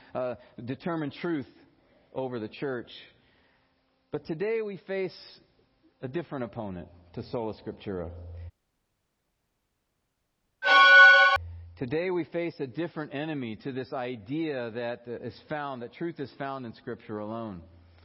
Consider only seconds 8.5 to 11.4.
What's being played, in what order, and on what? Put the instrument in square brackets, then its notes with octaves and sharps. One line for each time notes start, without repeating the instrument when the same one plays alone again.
[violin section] C#5 G5 C#6 [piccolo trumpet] F#6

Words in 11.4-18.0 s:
Today we face a different enemy to this idea that is found, that truth is found in Scripture alone.